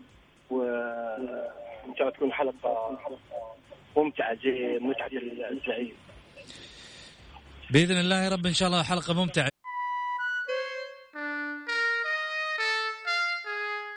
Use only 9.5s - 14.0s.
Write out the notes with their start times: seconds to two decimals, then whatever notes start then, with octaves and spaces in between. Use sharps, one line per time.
9.66 B5
10.19 F#6
10.49 C5 C#5
11.15 D4
11.68 A#4
12.04 D#5
12.58 A4
13.06 F5
13.46 G#4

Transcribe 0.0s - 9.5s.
وإن شاء الله تكون حلقة ممتعة زي متعة الزعيم. بإذن الله يا رب إن شاء الله حلقة ممتعة.